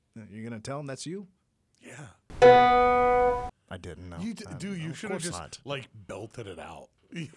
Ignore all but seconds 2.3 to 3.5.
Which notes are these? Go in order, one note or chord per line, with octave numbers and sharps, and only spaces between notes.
B3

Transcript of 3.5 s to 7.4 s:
I didn't know. You d- I- dude, no, you of should have just not. like belted it out.